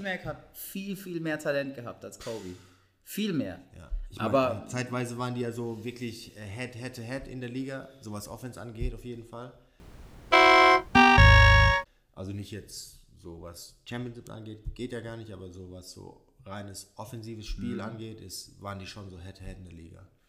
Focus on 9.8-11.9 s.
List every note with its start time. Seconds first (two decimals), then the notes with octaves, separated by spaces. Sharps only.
10.33 E4 F#4 C5 C6
10.95 B3 G4 A#5
11.18 G#1 D#2 C#5